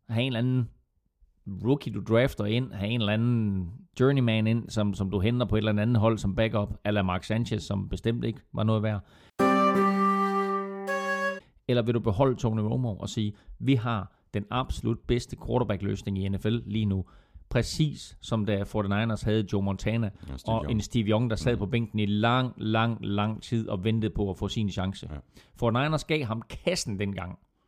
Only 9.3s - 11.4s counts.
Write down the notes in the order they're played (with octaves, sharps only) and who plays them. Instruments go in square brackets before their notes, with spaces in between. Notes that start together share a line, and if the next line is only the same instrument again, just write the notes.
[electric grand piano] G3 C4 G4 [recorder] D5
[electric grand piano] G3 [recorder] G4
[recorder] C#5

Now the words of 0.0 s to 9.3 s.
Have en eller anden rookie, du drafter ind, have en eller anden journeyman ind, som, som du henter på et eller andet hold som backup, eller Mark Sanchez, som bestemt ikke var noget værd.